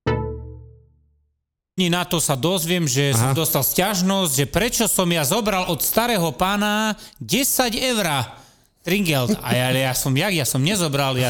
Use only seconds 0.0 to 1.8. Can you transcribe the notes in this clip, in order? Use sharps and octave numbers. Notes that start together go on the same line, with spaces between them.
D2 A#2 D#4 A4 B4 B5